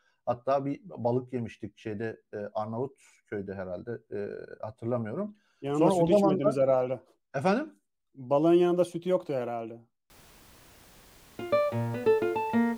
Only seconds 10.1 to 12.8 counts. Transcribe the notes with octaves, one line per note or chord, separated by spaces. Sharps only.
F4
D5
A#2
B3
A4
F4
A5
A#3